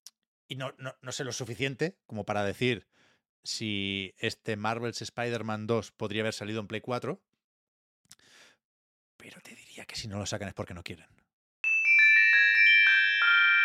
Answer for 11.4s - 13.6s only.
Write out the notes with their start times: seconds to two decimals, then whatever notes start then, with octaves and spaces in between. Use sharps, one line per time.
11.64 E7
11.85 D7
11.99 A6
12.16 A#6
12.33 G#6
12.55 D7
12.67 G7
12.87 G6
13.22 F6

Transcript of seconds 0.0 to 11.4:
y no, no, no sé lo suficiente como para decir si este Marvel's Spider-Man 2 podría haber salido en Play 4, pero te diría que si no lo sacan es porque no quieren.